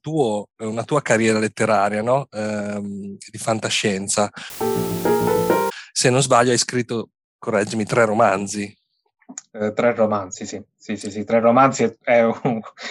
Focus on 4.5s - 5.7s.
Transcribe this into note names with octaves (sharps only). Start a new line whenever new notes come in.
A#2 G4 A4
A#1
A#1
A#2 G#4 A#4
A#1
A4 B4
A#1
G3 A#4 C5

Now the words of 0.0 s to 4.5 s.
tuo, una tua carriera letteraria no? ehm, di fantascienza.